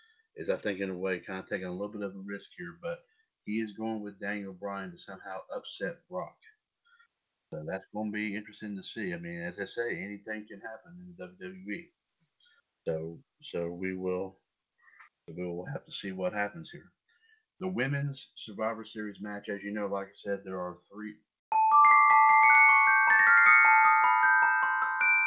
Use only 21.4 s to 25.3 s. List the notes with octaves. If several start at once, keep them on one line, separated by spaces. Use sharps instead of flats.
A5
D6
C7
C#6 B6
A5 B6
A5 C7
C#7
F#6
C#7
C#6
G6
A#5 A6
A#6
F6 B6
C7
D#6 C#7
A5
D#6
B5
G6
A#5
C6
E6
F#6 D7